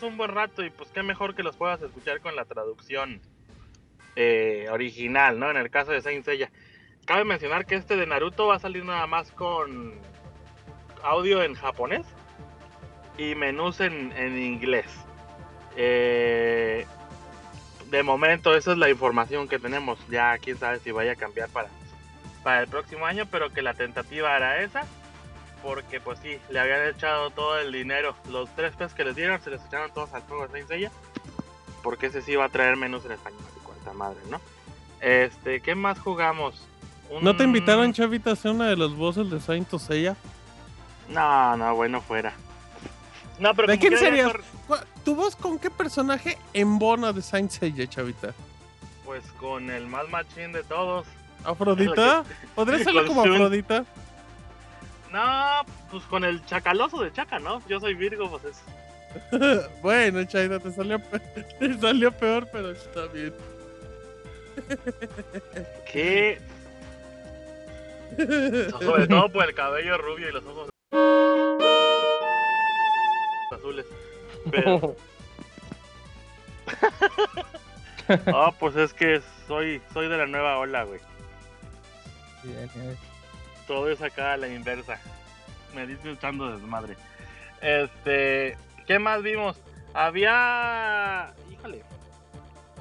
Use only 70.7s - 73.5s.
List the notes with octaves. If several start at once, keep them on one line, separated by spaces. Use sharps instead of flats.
D#4 C#5
A#4 D#5
A5